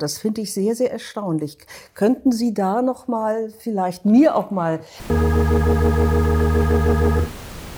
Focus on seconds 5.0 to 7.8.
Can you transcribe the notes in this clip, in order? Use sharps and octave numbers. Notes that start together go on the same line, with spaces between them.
D#2 A#3 G#4